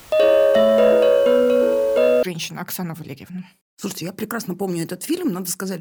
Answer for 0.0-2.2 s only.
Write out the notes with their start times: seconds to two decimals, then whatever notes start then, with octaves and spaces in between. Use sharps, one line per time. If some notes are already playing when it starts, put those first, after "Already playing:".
0.12 D#5
0.19 E4 G#4 C#5
0.54 A3 C#5 E5
0.78 B4 D#5
0.90 E4 G#4
1.02 C#5
1.26 B3 B4
1.50 C#5
1.61 E4 A4
1.73 C#5
1.96 B3 B4 D#5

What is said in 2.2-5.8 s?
женщина, Оксана Валерьевна? Слушайте, я прекрасно помню этот фильм. Надо сказать,